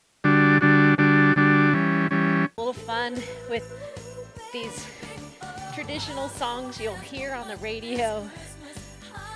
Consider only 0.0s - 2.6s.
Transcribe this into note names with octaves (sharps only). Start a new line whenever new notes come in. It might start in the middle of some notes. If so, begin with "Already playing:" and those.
D3 G3 D4 F#4
D3 G3 D4 F#4
D3 G3 D4 F#4
D3 G3 D4 F#4
E3 G3 C#4
E3 G3 C#4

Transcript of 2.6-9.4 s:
little fun with these traditional songs you'll hear on the radio.